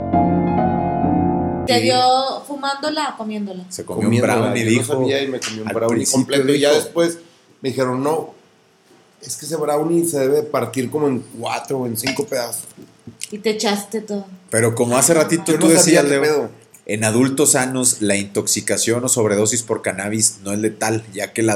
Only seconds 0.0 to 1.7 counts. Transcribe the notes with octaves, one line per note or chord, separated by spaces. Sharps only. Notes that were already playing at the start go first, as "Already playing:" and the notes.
Already playing: F#1 D5 F5
F2 F3 A#3 D4 F5 G#5
G#5
F#1 D#5 F#5
F2 F3 A#3 D4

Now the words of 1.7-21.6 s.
te dio fumándola o comiéndola? Se comió un Comiéndola, brownie, yo dijo. No sabía y me comí un al brownie principio completo. Y ya después me dijeron, no, es que ese brownie se debe partir como en cuatro o en cinco pedazos. Y te echaste todo. Pero como hace ratito Yo tú no decías, Leo, pedo. en adultos sanos la intoxicación o sobredosis por cannabis no es letal, ya que la